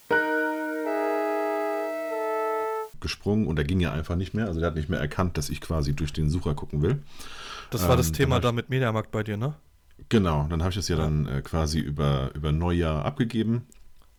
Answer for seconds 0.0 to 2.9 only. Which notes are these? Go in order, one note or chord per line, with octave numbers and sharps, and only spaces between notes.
D#4 A#4 F#6
G#4 E5
A4